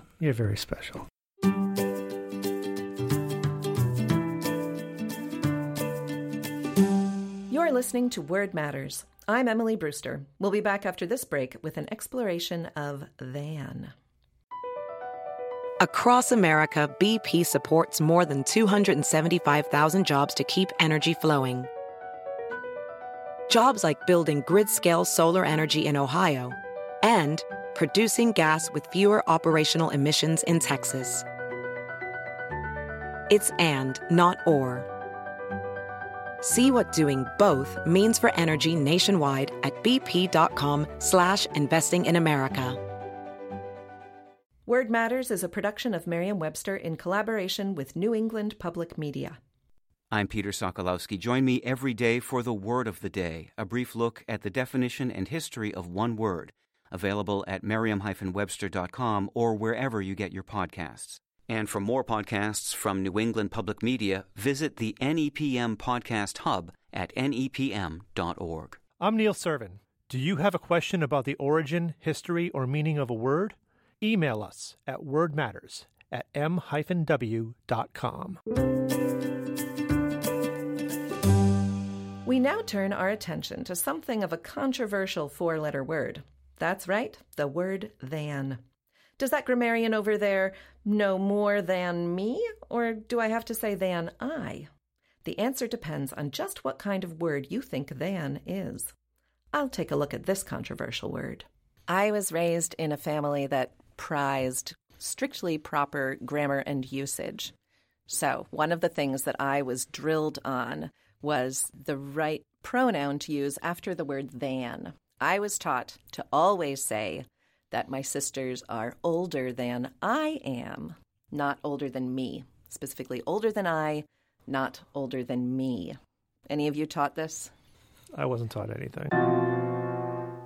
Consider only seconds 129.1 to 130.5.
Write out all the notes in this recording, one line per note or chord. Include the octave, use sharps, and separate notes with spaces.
B2 F3 C4 F4 F#4 A6